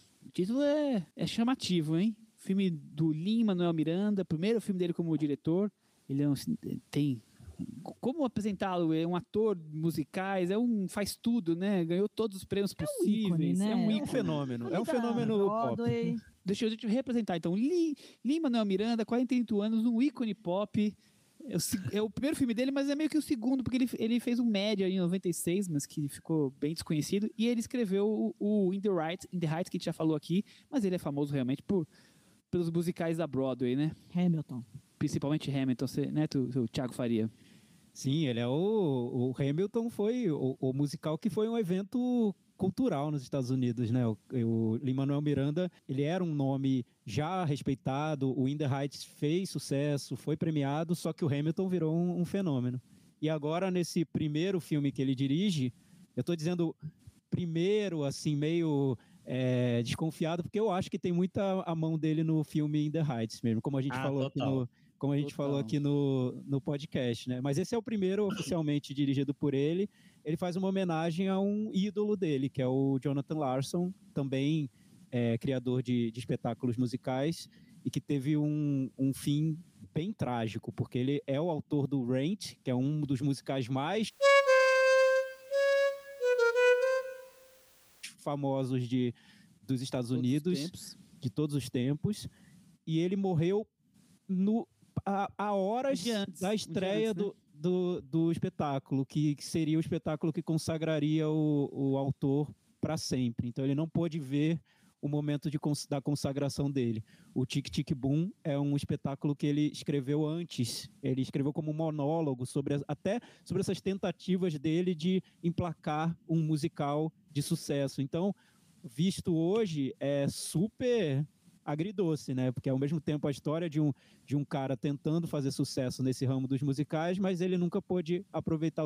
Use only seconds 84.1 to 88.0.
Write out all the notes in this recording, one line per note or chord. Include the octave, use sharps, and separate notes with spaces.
C#5
C5
C#5
B4
A#4
B4
C5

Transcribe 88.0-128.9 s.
famosos de, dos Estados Todos os Unidos de todos os tempos, e ele morreu no, a, a horas antes, da estreia antes, né? do, do, do espetáculo, que, que seria o espetáculo que consagraria o, o autor para sempre. Então ele não pôde ver o momento de, da consagração dele. O Tic Tic Boom é um espetáculo que ele escreveu antes. Ele escreveu como um monólogo sobre as- até sobre essas tentativas dele de emplacar um musical de sucesso. Então, visto hoje, é super agridoce, né? Porque ao mesmo tempo a história de um, de um cara tentando fazer sucesso nesse ramo dos musicais, mas ele nunca pôde aproveitar